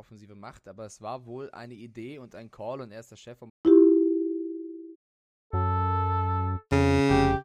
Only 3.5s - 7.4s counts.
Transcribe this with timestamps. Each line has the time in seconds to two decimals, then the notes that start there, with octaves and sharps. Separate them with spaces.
3.65 E4 F4 G4
5.53 F#2 A4
6.72 F2 C#3
7.10 F1 G4